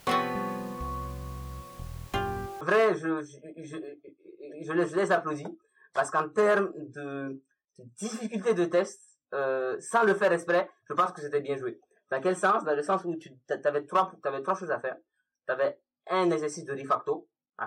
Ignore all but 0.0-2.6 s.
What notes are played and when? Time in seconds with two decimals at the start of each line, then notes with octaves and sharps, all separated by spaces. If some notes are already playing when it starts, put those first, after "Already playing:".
0.07 C3 F3 B3 C4 F#4 C#5
0.35 G3
0.81 C2
1.79 E1
2.14 D#1 F#2 A#2 F4 G4